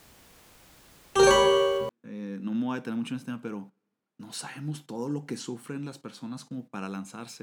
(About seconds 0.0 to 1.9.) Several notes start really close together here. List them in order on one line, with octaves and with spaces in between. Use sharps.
G4 A#4 G5 C#5 B5